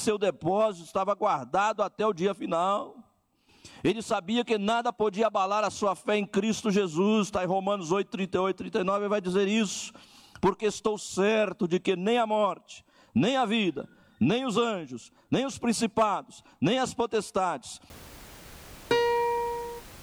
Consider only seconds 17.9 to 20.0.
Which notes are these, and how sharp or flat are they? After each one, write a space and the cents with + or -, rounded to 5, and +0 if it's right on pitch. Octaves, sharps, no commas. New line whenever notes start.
A#4 +25